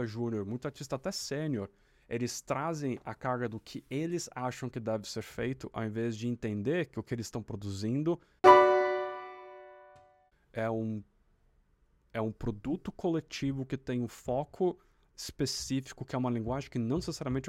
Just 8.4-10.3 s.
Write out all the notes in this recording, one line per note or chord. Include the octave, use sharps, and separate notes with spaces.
F#4 D5 B5